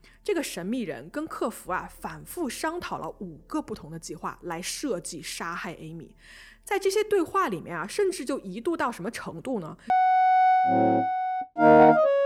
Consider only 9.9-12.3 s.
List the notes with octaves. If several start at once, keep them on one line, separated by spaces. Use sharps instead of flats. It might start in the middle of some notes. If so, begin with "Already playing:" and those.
Already playing: F#5
A2 F#3 C4
D#3 A#3 D#4 F5
F#5
F5
D#5
C#5